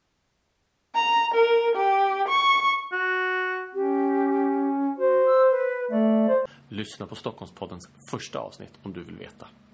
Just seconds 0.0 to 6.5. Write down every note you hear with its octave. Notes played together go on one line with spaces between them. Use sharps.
A#5
A#4
G4
C#6
F#4
C#4 G4
F#4 C5
E6
B4
A3 D5
C5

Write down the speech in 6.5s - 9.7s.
lyssna på Stockholmspoddens första avsnitt om du vill veta.